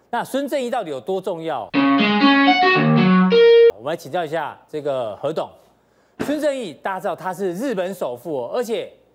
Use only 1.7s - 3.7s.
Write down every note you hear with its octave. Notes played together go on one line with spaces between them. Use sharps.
C#3
G#3
C#4
F#5
F#4
D#2
F#3
A#4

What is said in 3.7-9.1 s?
我们来请教一下这个何董。孙正义大家知道他是日本首富哦，而且